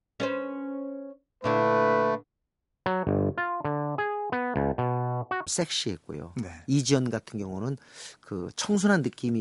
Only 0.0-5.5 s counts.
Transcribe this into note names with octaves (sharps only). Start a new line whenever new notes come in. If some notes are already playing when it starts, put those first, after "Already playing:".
C#4 B4 C5
A#2 D3 A3 E4 B4
F#3
G1
F4
D3
G#4
B3
C#2
B2
F#4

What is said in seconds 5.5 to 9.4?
섹시했고요. 네. 이지연 같은 경우는 그 청순한 느낌이